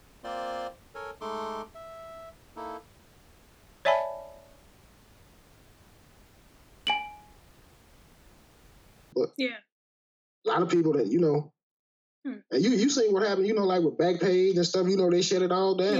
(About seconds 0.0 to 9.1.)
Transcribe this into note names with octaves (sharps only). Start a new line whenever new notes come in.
A#3 C4 F4 C5 D5 C6
A4 A#4 C#5 G#5
G#3 A3 D#4 A4 C6 D6
E5
A#3 D#4 E4 A4
C#5 D5 E5 G#5 A5 B5
G#5 D7 F#7